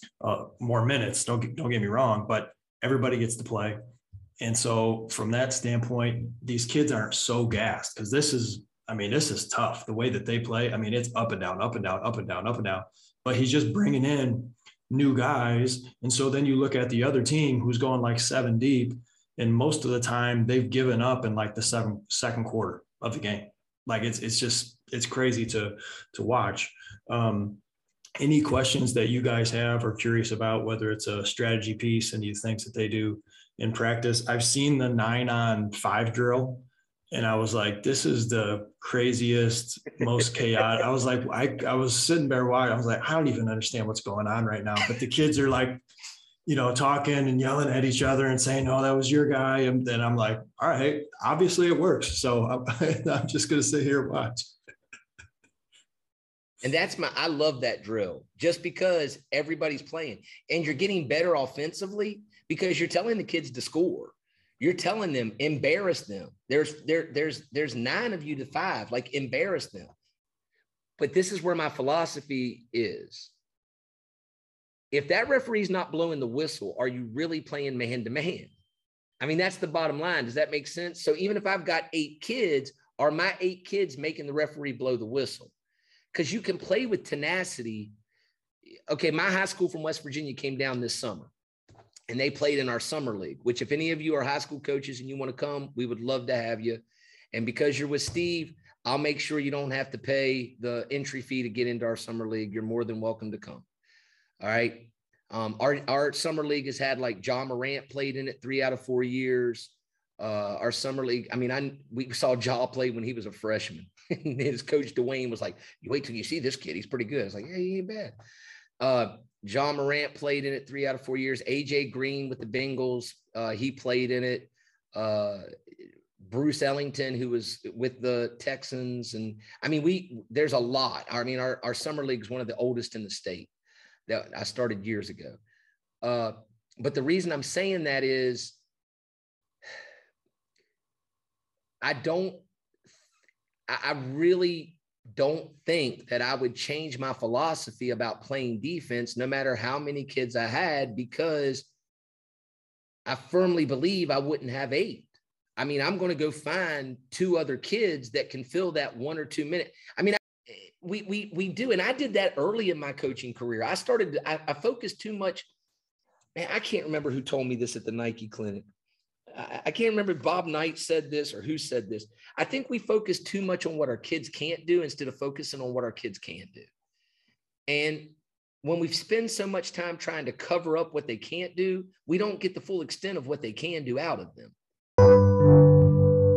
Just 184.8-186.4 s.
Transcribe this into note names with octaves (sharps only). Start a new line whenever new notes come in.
G2 B4
D3
G2